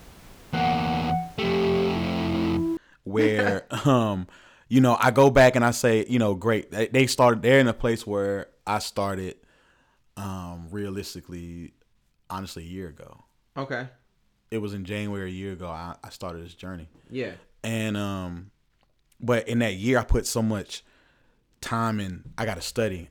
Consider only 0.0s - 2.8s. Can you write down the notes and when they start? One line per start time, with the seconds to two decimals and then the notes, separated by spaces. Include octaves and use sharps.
0.53 E2 A#3 F#5
1.38 F2 A3 G4
1.96 E4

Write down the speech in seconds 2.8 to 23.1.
where um you know I go back and I say you know great they, they started they're in a place where I started um realistically honestly a year ago. okay, It was in January a year ago I, I started this journey yeah, and um but in that year i put so much time in i gotta study.